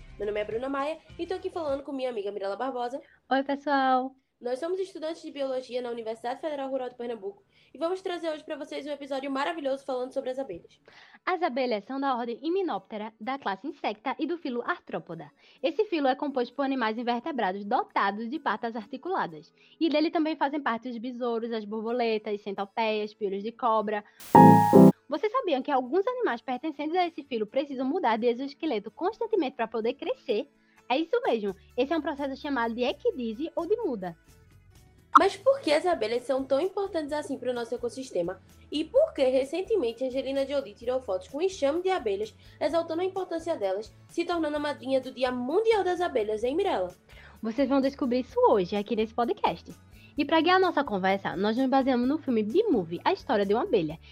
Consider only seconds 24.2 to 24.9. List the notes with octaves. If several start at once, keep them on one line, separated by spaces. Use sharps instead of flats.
A2 E3 G3 C4 G#5 A#5
E3 G3 C4